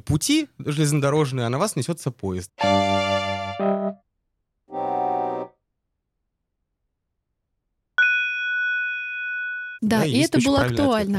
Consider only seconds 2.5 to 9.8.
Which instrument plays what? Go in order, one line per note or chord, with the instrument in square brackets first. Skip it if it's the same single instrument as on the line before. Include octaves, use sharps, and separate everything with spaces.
[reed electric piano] G2 A5 [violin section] D5 F5
[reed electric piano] G3 D#5 E5
[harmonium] B2 F#3 B3 C4 D#4 G4
[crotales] F#6 D#7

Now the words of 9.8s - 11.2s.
Да, и есть это было актуально.